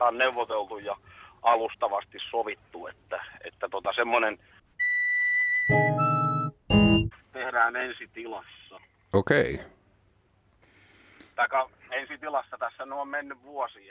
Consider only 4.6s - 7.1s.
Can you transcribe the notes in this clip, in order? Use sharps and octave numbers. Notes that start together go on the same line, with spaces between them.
B6
B2 D3 D#3 G#4 D#5 G#5
E6
D#1 G#1 D#2 E3 G3 G#3 F7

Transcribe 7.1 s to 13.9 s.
tehdään ensitilassa. Okei, Taika ensitilassa tässä no on mennyt vuosi.